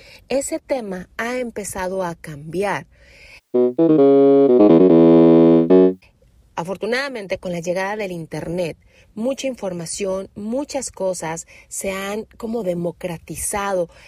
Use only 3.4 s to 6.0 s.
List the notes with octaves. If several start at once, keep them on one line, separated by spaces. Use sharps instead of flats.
B2
E3
D#3
C#3
B2
G#2
E2
F#2
E2
F#2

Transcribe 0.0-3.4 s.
ese tema ha empezado a cambiar.